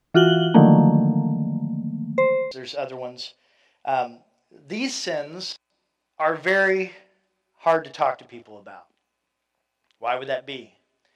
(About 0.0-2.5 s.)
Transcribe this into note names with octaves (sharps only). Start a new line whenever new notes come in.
E3 F4 F#4 F#7 G7
D3 D#3 F3 F#3 A3 A#3
C5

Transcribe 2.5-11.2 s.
There's other ones. Um, these sins are very hard to talk to people about. Why would that be?